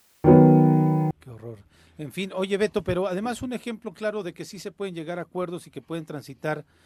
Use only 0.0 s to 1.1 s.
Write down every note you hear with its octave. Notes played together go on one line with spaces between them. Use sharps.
D#3 F#3 B3